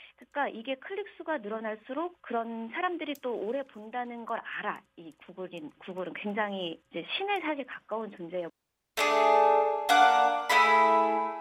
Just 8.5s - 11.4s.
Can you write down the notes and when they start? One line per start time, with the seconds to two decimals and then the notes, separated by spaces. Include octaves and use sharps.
8.97 A3 D4 G#4
9.89 A#3 D4 F#5 D6
10.49 A3 E4 G#4 B5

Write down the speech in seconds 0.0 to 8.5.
그러니까 이게 클릭 수가 늘어날수록 그런 사람들이 또 오래 본다는 걸 알아. 이 구글인 구글은 굉장히 이제 신에 사실 가까운 존재예요.